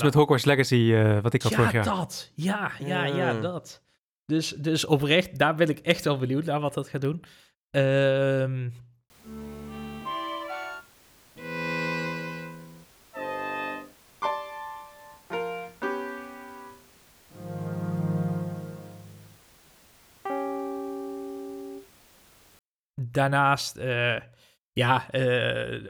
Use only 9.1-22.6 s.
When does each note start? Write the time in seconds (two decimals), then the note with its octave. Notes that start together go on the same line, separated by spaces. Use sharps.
9.23 D2 A3
9.67 G4
10.05 E4 D5 C6
10.49 F#4 F#5 A5 F6
11.40 E2 B4 C5
13.14 G1 C5 D#5 A5
14.22 D5 A5 C6 D6
15.30 F3 F4 A#4
15.82 B3 C#4 G4
17.31 G#2 D#3 F3
20.25 C#4 G4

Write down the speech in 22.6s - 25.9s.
daarnaast, eh, ja, eh,